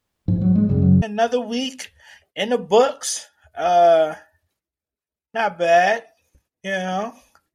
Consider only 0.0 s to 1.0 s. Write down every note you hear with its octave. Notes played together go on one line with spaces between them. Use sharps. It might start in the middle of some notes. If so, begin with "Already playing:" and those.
G#2 F3
F#3
G#3
F#2 C#3 G3
F#3